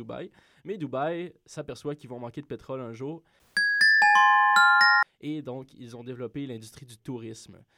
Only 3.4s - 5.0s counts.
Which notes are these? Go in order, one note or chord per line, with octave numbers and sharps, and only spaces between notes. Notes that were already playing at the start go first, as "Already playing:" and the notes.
G#6
A6
G#5
C6
F6
A#6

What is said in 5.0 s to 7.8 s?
et donc ils ont développé l'industrie du tourisme.